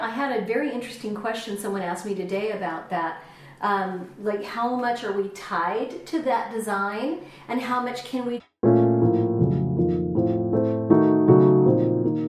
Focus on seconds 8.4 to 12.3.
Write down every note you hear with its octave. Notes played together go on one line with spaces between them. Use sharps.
A#2 A3 C#4 F4
A2 F3 A#3 F4
F2 C#3 F#3 A3
F2 D#3 A#3 F4
A2 F3 C4 F4
A2 A3 C4
D#3 A3 D#4 F#4
C#3 F#3 A3 D#4 F#4
A#2 F3 C4 D#4
D#3 A#3 D#4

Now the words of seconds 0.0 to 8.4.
I had a very interesting question someone asked me today about that. Um, like, how much are we tied to that design, and how much can we